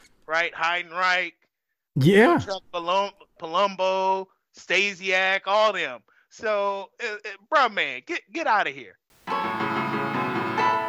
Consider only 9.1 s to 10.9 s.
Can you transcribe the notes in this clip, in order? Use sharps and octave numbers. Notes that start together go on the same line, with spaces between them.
F#2 E4 A4 C#5
A2
A2 C#3
A2 C#3
A2 C#3
F#2 B2
A2
A2 A4 E5 B5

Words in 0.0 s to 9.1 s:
right? Heidenreich, yeah, Chuck Palum- Palumbo, Stasiak, all them. So, uh, uh, bro, man, get get out of here.